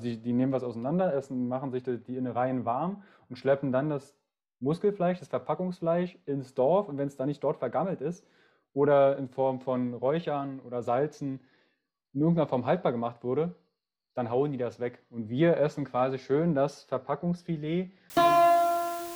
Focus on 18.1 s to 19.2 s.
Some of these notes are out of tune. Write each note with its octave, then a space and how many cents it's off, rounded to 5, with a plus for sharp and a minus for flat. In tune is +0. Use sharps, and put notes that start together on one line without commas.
F4 -30